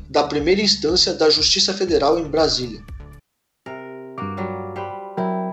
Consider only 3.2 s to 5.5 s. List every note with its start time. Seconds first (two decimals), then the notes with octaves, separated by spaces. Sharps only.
3.66 C3 A#4
4.18 G2 A#3 F#4 D6
4.37 F#3 G3 F4
4.76 G3 B4 C5
5.17 F#3 C4 E4 A#4 G5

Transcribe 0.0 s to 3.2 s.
da primeira instância da Justiça Federal em Brasília.